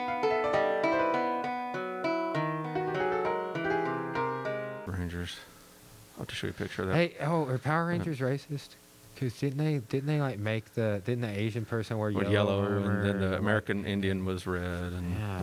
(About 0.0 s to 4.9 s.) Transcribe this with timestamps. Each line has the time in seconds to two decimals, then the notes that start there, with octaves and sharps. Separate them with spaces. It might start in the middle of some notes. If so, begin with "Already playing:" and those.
Already playing: B3 F#5
0.08 F5
0.23 A4
0.30 E5
0.44 D5
0.53 G3 D#5
0.83 E4
0.92 C5
0.99 B4
1.14 B3
1.44 B3
1.74 F#3
2.04 E4
2.35 D#3
2.64 B3
2.75 F#4
2.87 G4
2.94 F#3
3.00 G#4
3.12 A4
3.25 G#3 A#4
3.55 E3
3.64 G4
3.70 G#4
3.85 C3
4.15 C3 A#4
4.45 G#3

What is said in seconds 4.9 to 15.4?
Rangers. I'll have to show you a picture of that. Hey, oh, are Power Rangers racist? Because didn't they didn't they like make the didn't the Asian person wear yellow, yellow, and then the American Indian was red, and Yeah.